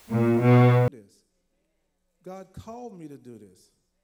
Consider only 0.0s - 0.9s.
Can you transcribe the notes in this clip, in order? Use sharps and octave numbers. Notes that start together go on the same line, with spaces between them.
A#2
B2